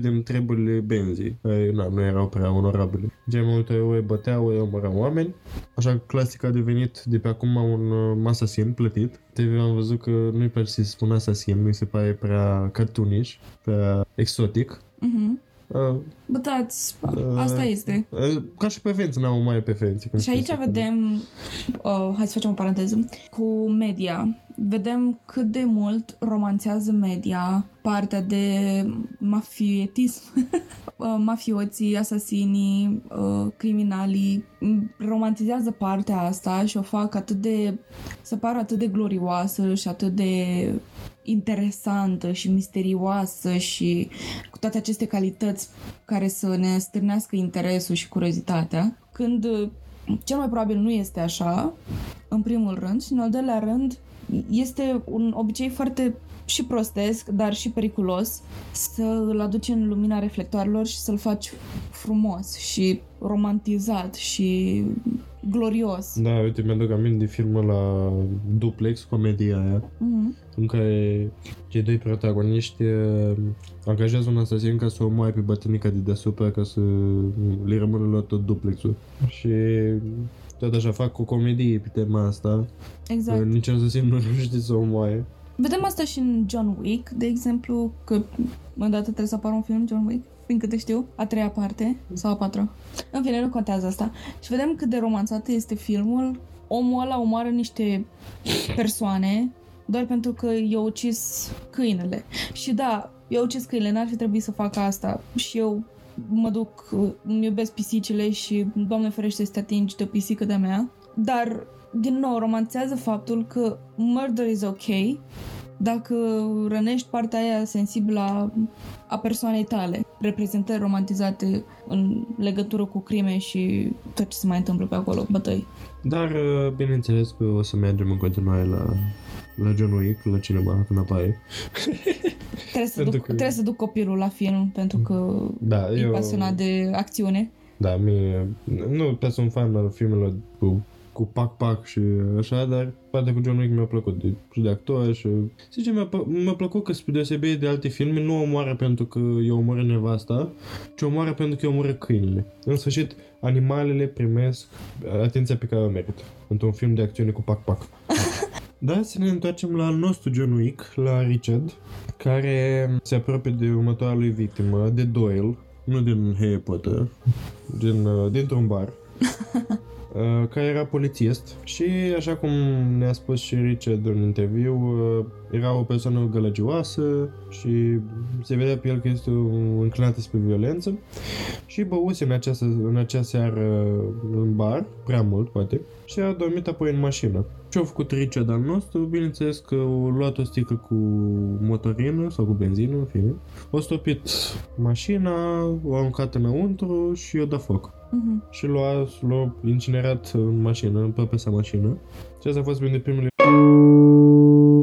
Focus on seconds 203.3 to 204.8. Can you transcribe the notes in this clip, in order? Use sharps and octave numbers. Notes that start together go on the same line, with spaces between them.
D3 C#5